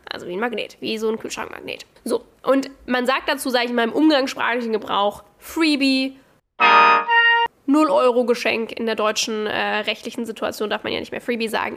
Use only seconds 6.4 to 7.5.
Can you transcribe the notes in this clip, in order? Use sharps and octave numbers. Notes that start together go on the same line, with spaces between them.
G3 G#3 A#3 D4 A#5 D#6
A#4 A#5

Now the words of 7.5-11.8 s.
0 Euro Geschenk. In der deutschen äh, rechtlichen Situation darf man ja nicht mehr Freebie sagen.